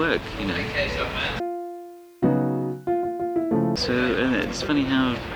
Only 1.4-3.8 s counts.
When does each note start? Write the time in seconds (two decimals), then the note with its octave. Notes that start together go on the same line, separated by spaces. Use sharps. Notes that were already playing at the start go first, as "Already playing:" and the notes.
Already playing: F4
2.22 C#3 F#3 B3 D#4 F#4
2.87 F4
3.03 F4
3.20 F4
3.36 E4
3.51 C#3 F3 A3